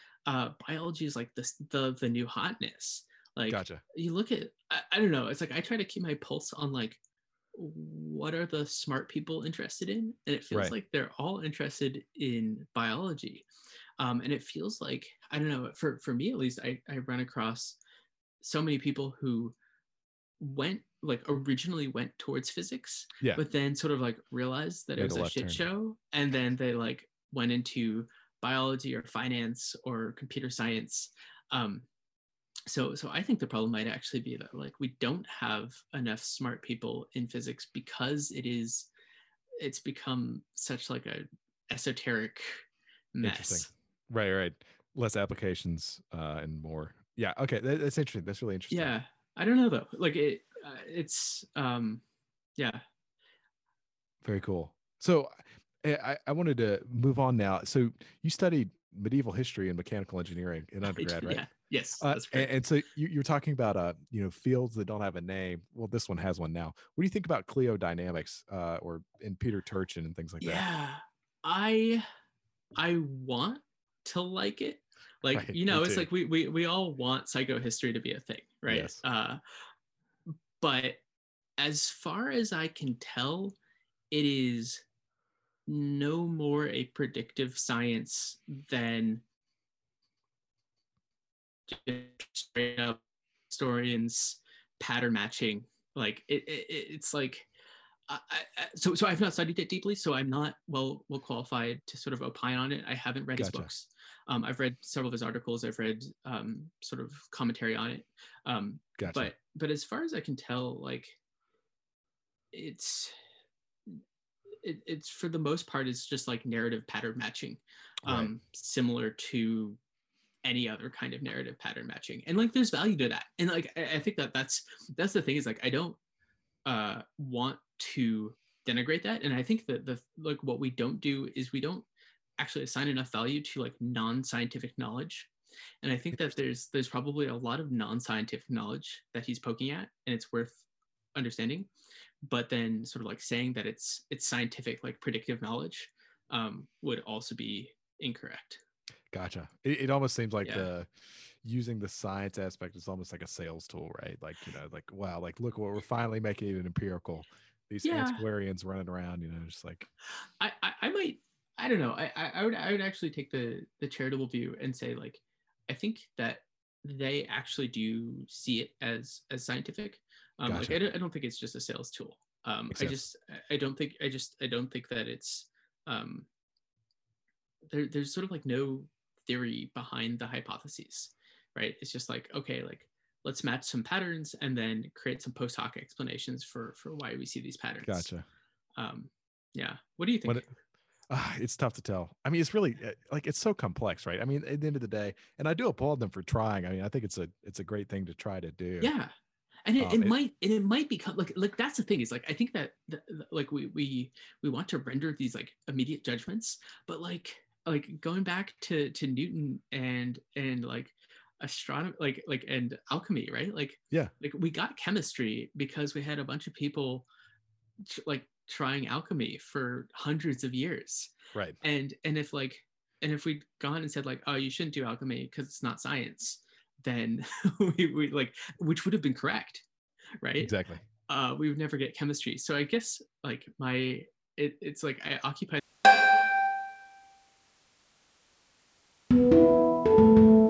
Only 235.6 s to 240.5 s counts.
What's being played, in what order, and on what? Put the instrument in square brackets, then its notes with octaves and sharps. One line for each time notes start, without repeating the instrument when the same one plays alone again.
[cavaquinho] G5
[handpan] B3
E4
A4
A3
A3